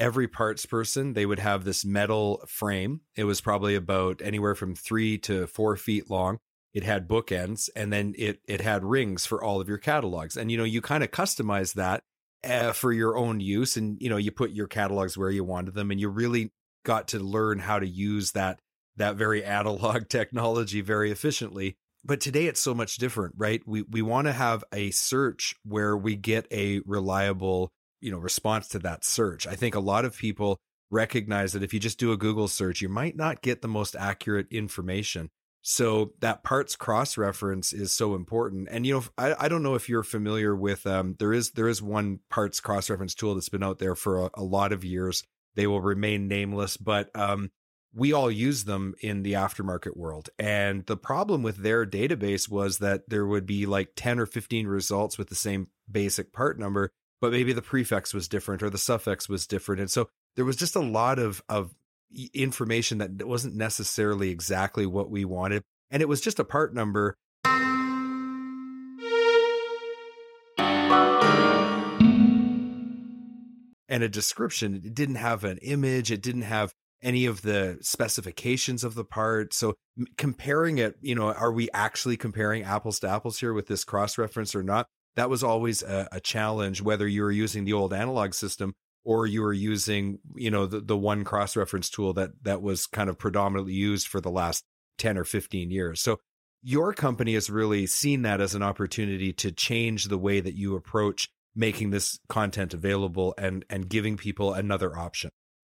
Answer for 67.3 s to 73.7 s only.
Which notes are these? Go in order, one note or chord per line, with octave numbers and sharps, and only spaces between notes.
C4
A#4
G2 D4 F#4
B4 F#5 C#6 D6 E6
A2 D3 G3 G#3 D#4 G4 A#4
A3 B3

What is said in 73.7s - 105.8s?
and a description. It didn't have an image. It didn't have any of the specifications of the part. So comparing it, you know, are we actually comparing apples to apples here with this cross reference or not? That was always a, a, challenge, whether you were using the old analog system or you were using, you know, the, the one cross reference tool that, that was kind of predominantly used for the last 10 or 15 years. So your company has really seen that as an opportunity to change the way that you approach making this content available and, and giving people another option.